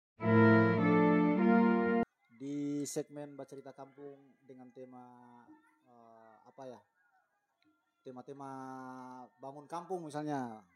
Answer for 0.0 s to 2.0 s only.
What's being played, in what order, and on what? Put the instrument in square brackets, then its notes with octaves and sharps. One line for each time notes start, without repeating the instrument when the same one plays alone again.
[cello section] A2 F3 A3 E4 A#4
F3 A3 D4 A4
G3 A#3 F4 A#4